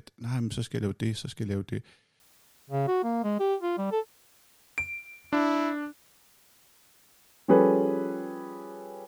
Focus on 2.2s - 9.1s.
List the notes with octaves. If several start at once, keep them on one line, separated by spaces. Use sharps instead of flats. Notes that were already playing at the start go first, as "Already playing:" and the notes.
C#3
F#4
A#3
G#3
G4
F4
G3
A4
D7
D4 E4
F3 G3 C#4 G#4 A4 B4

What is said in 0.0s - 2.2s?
at nej, men så skal jeg lave det, så skal jeg lave det.